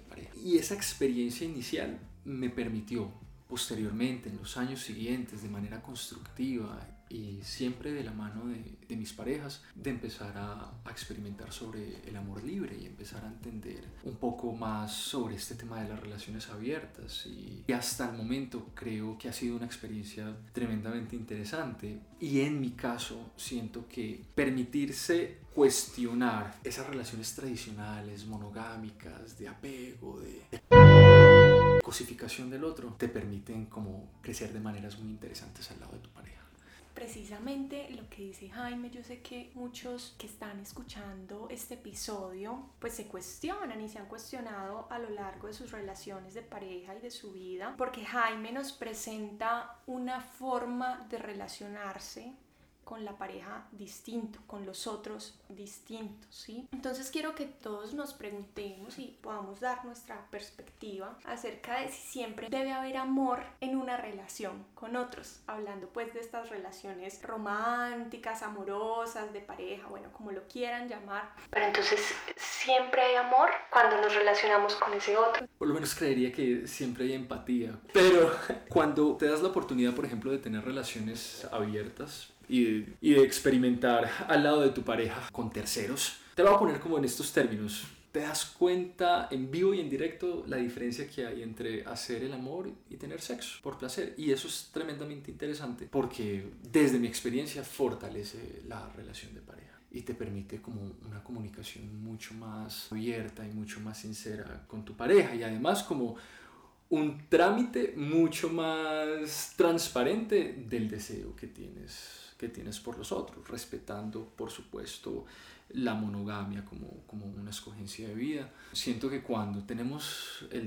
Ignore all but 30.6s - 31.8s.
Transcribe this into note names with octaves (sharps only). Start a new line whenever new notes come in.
G1 B4